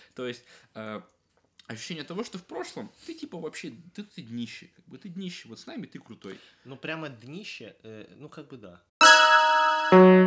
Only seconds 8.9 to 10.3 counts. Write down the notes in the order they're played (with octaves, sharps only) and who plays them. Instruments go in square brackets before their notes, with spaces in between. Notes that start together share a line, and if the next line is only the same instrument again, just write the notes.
[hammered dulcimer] D#4 [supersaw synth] E6 F#6 G#6
[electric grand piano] F#3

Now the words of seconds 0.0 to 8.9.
То есть э, ощущение того, что в прошлом ты типа вообще, ты, ты днище, как бы ты днище, вот с нами ты крутой. Ну, прямо днище, э, ну, как бы да.